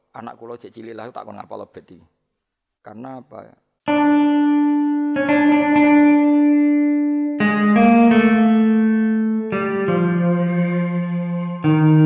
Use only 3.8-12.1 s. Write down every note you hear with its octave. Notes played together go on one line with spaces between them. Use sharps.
D4
C#4
D4
D4
D4
G#3
A#3
A3
G3
F3
D#3